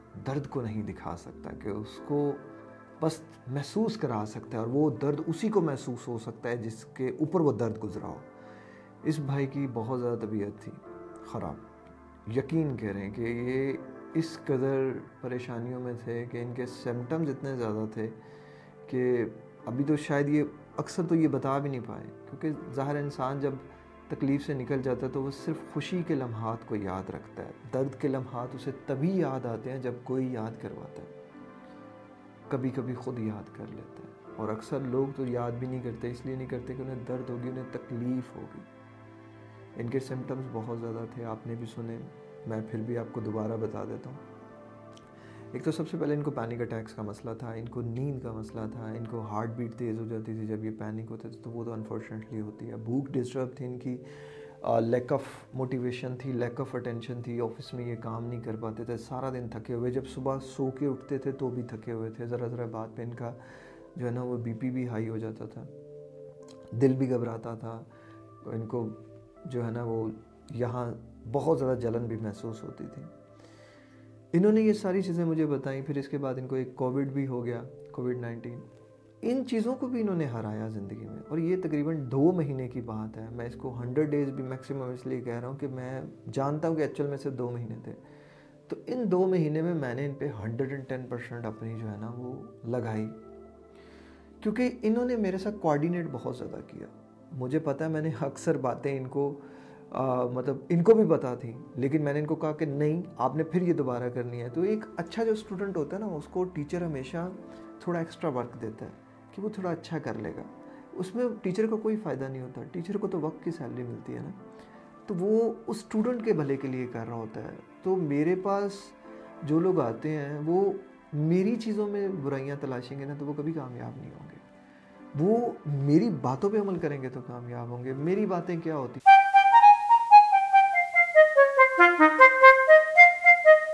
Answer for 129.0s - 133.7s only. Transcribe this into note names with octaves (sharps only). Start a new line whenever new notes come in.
G5
G5
A#5
G#5
A#5
G#5
G5
G5
F5
F5
D#5
C#5
C5
F4
D#4
C5
C5
D#5
F5
F5
D#5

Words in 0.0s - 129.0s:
درد کو نہیں دکھا سکتا کہ اس کو بس محسوس کرا سکتا ہے اور وہ درد اسی کو محسوس ہو سکتا ہے جس کے اوپر وہ درد گزرا ہو۔ اس بھائی کی بہت زیادہ طبیعت تھی، خراب۔ یقین کہہ رہے ہیں کہ یہ اس قدر پریشانیوں میں تھے کہ ان کے سمٹمز اتنے زیادہ تھے کہ ابھی تو شاید یہ اکثر تو یہ بتا بھی نہیں پائے۔ کیونکہ ظاہر انسان جب تکلیف سے نکل جاتا ہے تو وہ صرف خوشی کے لمحات کو یاد رکھتا ہے۔ درد کے لمحات اسے تبھی یاد آتے ہیں جب کوئی یاد کرواتا ہے۔ کبھی کبھی خود یاد کر لیتا ہے۔ اور اکثر لوگ تو یاد بھی نہیں کرتے، اس لیے نہیں کرتے کہ انہیں درد ہوگی، انہیں تکلیف ہوگی۔ ان کے سمٹمز بہت زیادہ تھے، آپ نے بھی سنے، میں پھر بھی آپ کو دوبارہ بتا دیتا ہوں۔ ایک تو سب سے پہلے ان کو پینک اٹیکس کا مسئلہ تھا، ان کو نیند کا مسئلہ تھا، ان کو ہارٹ بیٹ تیز ہو جاتی تھی۔ جب یہ پینک ہوتے تھے تو وہ تو انفارچونیٹلی ہوتی ہے۔ بھوک ڈسٹرب تھی ان کی لیک آف موٹیویشن تھی لیک آف اٹینشن تھی۔ آفس میں یہ کام نہیں کر پاتے تھے، سارا دن تھکے ہوئے۔ جب صبح سو کے اٹھتے تھے تو بھی تھکے ہوئے تھے۔ ذرا ذرا بات پہ ان کا جو ہے نا وہ بی پی بھی ہائی ہو جاتا تھا۔ دل بھی گھبراتا تھا۔ ان کو جو ہے نا وہ یہاں بہت زیادہ جلن بھی محسوس ہوتی تھی۔ انہوں نے یہ ساری چیزیں مجھے بتائیں، پھر اس کے بعد ان کو ایک کووڈ بھی ہو گیا کووڈ نائنٹین ان چیزوں کو بھی انہوں نے ہرایا زندگی میں۔ اور یہ تقریباً دو مہینے کی بات ہے۔ میں اس کو ہنڈریڈ ڈیز بھی میکسیمم اس لیے کہہ رہا ہوں کہ میں جانتا ہوں کہ ایکچوئل میں صرف دو مہینے تھے۔ تو ان دو مہینے میں میں نے ان پہ ہنڈریڈ اینڈ ٹین پرسینٹ اپنی جو ہے نا وہ لگائی۔ کیونکہ انہوں نے میرے ساتھ کوآڈینیٹ بہت زیادہ کیا۔ مجھے پتا ہے میں نے اکثر باتیں ان کو مطلب ان کو بھی پتا تھی لیکن میں نے ان کو کہا کہ نہیں، آپ نے پھر یہ دوبارہ کرنی ہے۔ تو ایک اچھا جو اسٹوڈنٹ ہوتا ہے نا، اس کو ٹیچر ہمیشہ تھوڑا ایکسٹرا ورک دیتا ہے کہ وہ تھوڑا اچھا کر لے گا۔ اس میں ٹیچر کا کوئی فائدہ نہیں ہوتا ٹیچر کو تو وقت کی سیلری ملتی ہے نا۔ تو وہ اس اسٹوڈنٹ کے بھلے کے لیے کر رہا ہوتا ہے۔ تو میرے پاس جو لوگ آتے ہیں، وہ میری چیزوں میں برائیاں تلاشیں گے نا، تو وہ کبھی کامیاب نہیں ہوں گے۔ وہ میری باتوں پہ عمل کریں گے تو کامیاب ہوں گے۔ میری باتیں کیا ہوتی